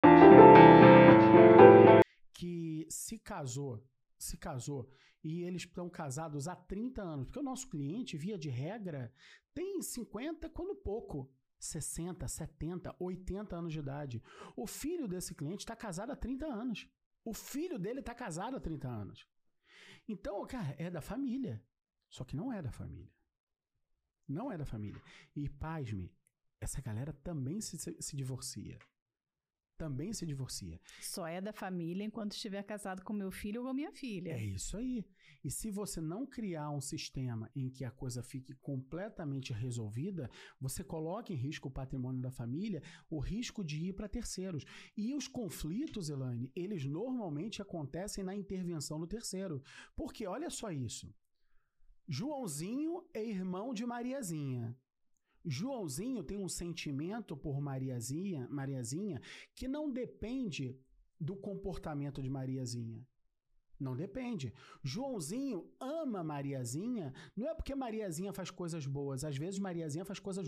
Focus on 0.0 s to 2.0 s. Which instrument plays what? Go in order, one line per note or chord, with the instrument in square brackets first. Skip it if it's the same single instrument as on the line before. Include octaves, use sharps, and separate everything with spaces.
[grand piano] E2 [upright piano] D4 F4
[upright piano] E4 G4
[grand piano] C3 G3
[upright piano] F4 A4
[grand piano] E2
C3 G3
A2
F3 A3
[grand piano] A2 [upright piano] G4 B4
[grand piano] F3 A3